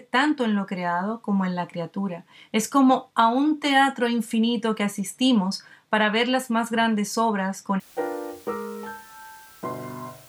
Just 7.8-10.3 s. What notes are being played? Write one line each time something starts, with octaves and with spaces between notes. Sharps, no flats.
D4 F4 A#4 B4 G5
G#3 A#4 D6 E6
A5 G6
G1 B2 C6